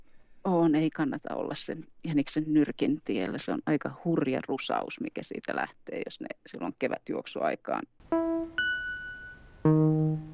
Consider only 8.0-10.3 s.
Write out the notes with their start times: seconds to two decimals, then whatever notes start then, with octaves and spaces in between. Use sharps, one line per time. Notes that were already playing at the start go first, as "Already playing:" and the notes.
8.12 E4
8.58 F#6
9.65 D#3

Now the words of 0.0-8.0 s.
on, ei kannata olla sen jäniksen nyrkin tiellä. Se on aika hurja rusaus, mikä siitä lähtee, jos ne silloin kevätjuoksuaikaan